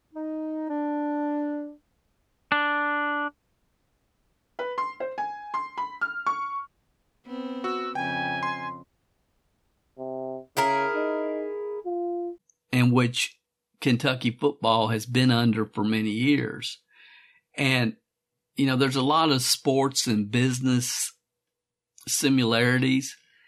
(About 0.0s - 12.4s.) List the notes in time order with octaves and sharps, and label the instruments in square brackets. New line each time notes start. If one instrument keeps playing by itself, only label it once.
[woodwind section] D#4
D4
[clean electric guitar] D4
[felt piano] B4
C6
C5
G#5
C6
B5
F6
C#6
[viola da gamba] B3 C4
[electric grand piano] F#4 [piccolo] E6
[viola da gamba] F2 C#3 [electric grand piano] G5 [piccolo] G#5
[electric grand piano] C6
[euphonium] C3
[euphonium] C#3 [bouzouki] E4 G#4 A#4
[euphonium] D#4
F4